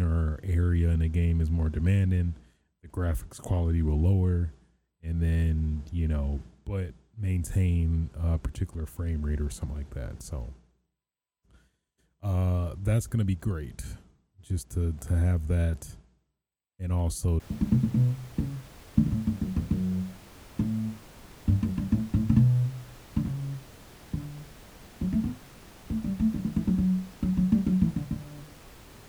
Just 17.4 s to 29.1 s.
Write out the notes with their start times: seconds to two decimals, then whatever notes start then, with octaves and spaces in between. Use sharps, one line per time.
17.50 A3
17.61 G3
17.72 B2
17.83 A2
17.94 B2
18.38 C#3
18.97 D3
19.06 G2
19.12 A2
19.27 G2
19.41 F#2
19.56 E2
19.71 F#2
20.59 A2
21.48 G2
21.63 F#2
21.78 G2
21.92 A2
22.14 A2
22.29 C#3
22.36 B2
23.16 D3
23.25 C#3
24.13 D3
25.01 F#3
25.13 A3
25.24 B3
25.90 A3
26.04 G3
26.20 A3
26.34 G3
26.45 E3
26.56 E3
26.67 F#3
26.78 F#3
27.23 F#3
27.37 F#3
27.52 G3
27.66 F#3
27.81 E3
27.96 D3
28.11 D3